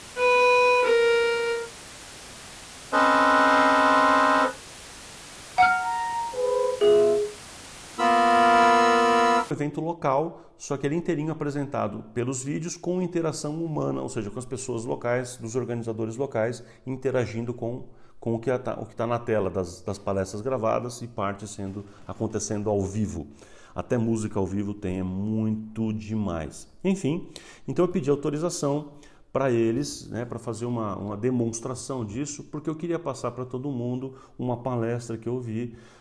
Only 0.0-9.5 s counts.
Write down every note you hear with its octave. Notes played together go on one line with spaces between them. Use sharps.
B4
A#4
C4 C#4 A4 B4 C5 D#5
F#5 A#5 F6
G#4 B4 C5
B2 F4 G#4 E5
A#3 B3 F4 A#4 B5 E6